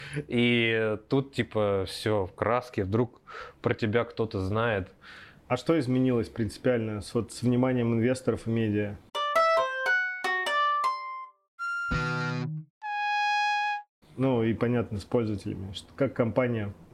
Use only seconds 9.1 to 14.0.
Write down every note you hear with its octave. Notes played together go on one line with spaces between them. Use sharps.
D5
E5
C5
F#5
F#4
D5
C6
F6
B2 D#3 B3
G#5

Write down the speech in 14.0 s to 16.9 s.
Ну и понятно, с пользователями. Что, как компания...